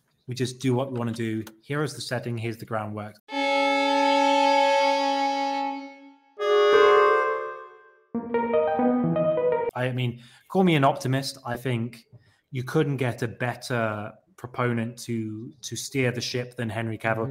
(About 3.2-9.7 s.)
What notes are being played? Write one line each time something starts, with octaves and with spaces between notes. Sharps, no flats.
C#4 A4
F#4 G#4 D5
A4 C5 C#6
A#3
A#4
D#5
G5
B3
E3
D#5
B4
A#4